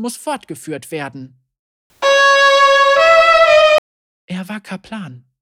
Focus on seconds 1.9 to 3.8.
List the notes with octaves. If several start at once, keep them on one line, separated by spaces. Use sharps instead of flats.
C#5
E5
D#5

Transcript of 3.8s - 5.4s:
Er war Kaplan.